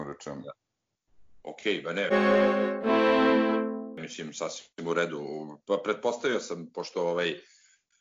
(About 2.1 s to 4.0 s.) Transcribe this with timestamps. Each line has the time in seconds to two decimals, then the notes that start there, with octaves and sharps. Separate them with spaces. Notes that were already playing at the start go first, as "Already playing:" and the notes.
Already playing: G#3 C4 F#4 C#5
2.83 A3 C4 E4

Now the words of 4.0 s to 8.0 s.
mislim, sasvim u redu. Pa pretpostavio sam, pošto ovaj,